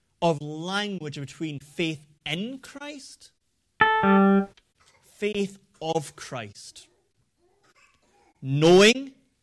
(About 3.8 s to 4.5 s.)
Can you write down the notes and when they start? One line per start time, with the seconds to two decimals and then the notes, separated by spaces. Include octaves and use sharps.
3.81 A4
4.03 G3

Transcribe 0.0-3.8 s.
of language between faith in Christ,